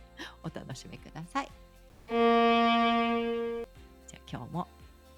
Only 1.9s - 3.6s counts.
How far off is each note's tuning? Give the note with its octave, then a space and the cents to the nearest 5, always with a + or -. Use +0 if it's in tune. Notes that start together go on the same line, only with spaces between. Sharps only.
A#3 -5